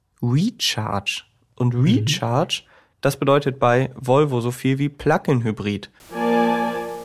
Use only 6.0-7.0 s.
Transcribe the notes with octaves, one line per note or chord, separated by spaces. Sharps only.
F3 A#3 D5 G#5 A5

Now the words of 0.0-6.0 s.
Recharge. Und mhm. Recharge mhm das bedeutet bei Volvo so viel wie Plug-in-Hybrid.